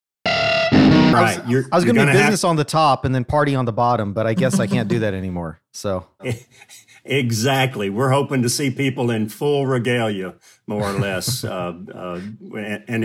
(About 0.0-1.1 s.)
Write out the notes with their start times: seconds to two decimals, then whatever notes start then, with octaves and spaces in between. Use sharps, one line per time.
0.26 E5 F5
0.72 G#1 D2 G2
0.91 B1 D#3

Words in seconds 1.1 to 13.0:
right. I was, was going to be business have... on the top and then party on the bottom, but I guess I can't do that anymore. So exactly. We're hoping to see people in full regalia, more or less. uh, uh, and,